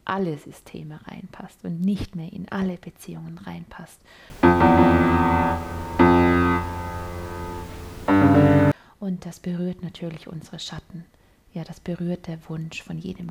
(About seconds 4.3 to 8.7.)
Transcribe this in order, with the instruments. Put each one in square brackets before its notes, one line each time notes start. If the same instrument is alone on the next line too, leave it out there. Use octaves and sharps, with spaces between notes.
[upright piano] F2
E2
F2
F2
G2
C#3
D3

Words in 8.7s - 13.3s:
Und das berührt natürlich unsere Schatten. Ja, das berührt der Wunsch, von jedem